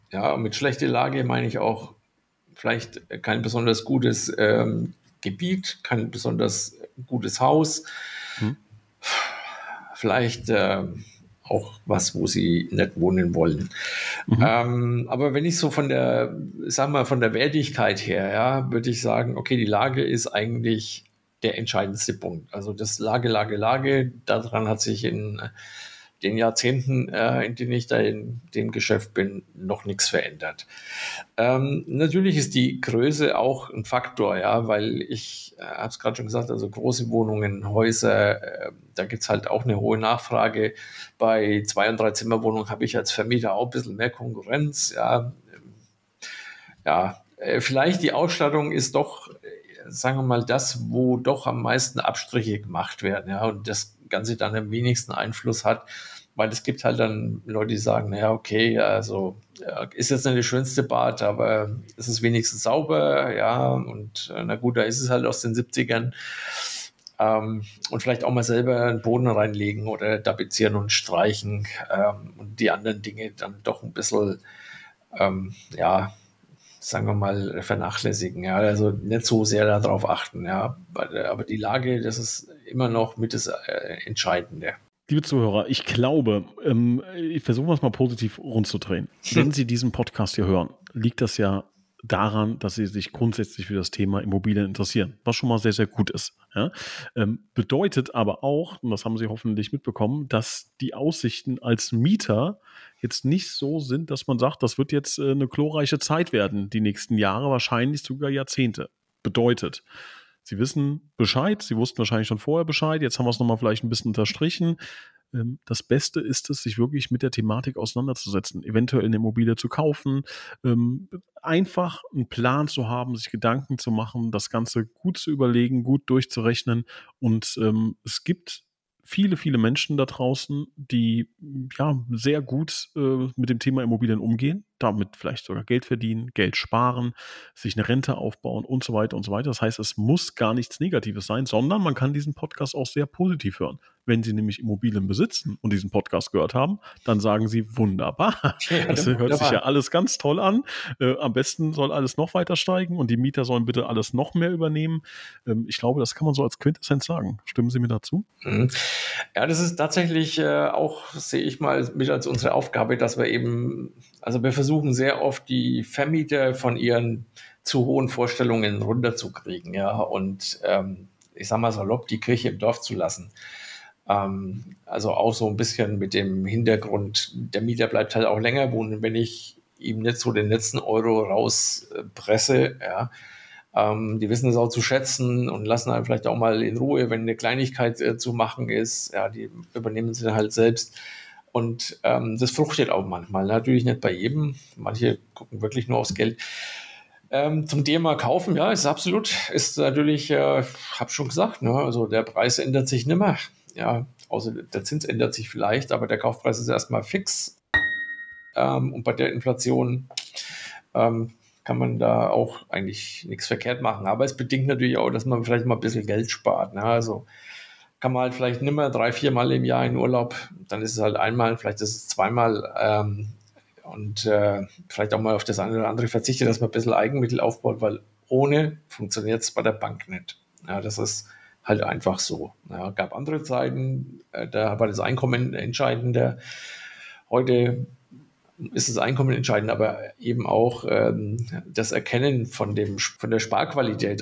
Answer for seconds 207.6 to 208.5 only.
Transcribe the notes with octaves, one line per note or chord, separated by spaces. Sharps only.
A#6